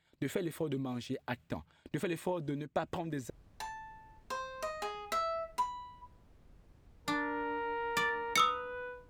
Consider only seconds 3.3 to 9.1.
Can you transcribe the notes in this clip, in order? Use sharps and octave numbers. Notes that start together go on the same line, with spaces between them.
A5
C5
D#5
G#4
E5
B5
D4 A#4
D5
B4 A#5 D#6 E6 C#7